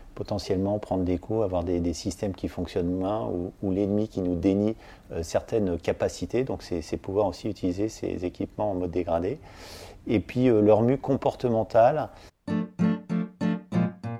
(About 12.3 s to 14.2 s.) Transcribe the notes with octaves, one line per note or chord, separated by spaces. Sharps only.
F3 A3 D4
F3 A3 D4
F3 A3 D4
F3 A3 D4
A#2 F3 G#3 C4 E4
A#2